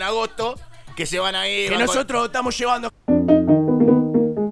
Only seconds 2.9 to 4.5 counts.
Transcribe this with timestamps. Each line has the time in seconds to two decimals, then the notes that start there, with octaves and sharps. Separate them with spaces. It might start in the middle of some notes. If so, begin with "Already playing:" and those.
3.08 F2 D4
3.28 D#4
3.47 D#3 D#4
3.68 B3
3.80 A#3
3.88 D#3 B3
4.14 A#3
4.36 G#3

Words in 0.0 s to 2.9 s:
agosto. Que se van ahí. Que van con- nosotros estamos llevando